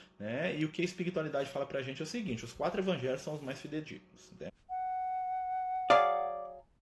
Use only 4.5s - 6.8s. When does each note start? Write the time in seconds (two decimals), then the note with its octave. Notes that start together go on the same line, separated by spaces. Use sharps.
4.70 F#5
5.90 F#3 G#4 D5 F5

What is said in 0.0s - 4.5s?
né? E o que a espiritualidade fala pra gente é o seguinte: os quatro evangelhos são os mais fidedignos, né?